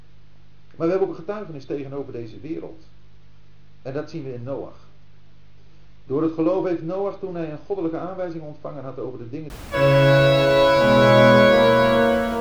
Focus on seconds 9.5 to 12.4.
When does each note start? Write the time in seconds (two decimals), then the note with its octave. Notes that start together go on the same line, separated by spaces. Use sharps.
9.74 C#3 E4 B4 C#5 E7
10.77 B2 G#3
11.50 A#3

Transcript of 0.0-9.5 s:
Maar we hebben ook een getuigenis tegenover deze wereld. En dat zien we in Noach. Door het geloof heeft Noach, toen hij een goddelijke aanwijzing ontvangen had over de dingen